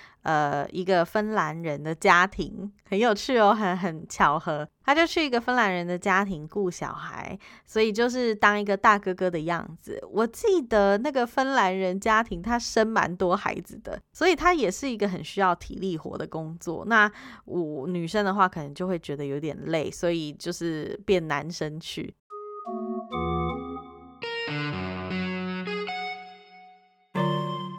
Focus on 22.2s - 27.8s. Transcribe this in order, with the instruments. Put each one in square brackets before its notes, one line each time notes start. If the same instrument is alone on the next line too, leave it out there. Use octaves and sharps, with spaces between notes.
[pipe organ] G#4
A3 A#3 F#4
D#2 E3 F4 G#4 F#5 D6
C4 G#4
[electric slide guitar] A#4
D3
F#2
F#3
G#4
F#5
[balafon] D3 F4 A#5 [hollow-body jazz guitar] F#3 D5 [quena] C6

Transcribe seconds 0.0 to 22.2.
呃一个芬兰人的家庭，很有趣哦，很很巧合。他就去一个芬兰人的家庭顾小孩，所以就是当一个大哥哥的样子。我记得那个芬兰人家庭他生蛮多孩子的，所以他也是一个很需要体力活的工作。那我女生的话可能就会觉得有点累，所以就是变男生去。